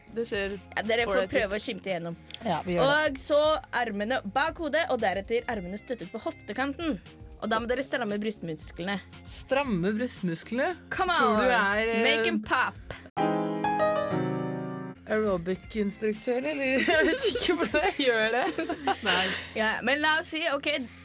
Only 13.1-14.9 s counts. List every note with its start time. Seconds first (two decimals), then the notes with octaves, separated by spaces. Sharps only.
13.17 E3 G#3 C4 D#4 G5
13.64 G#5
13.79 D#5
13.96 D5
14.11 C3 D#3 F#3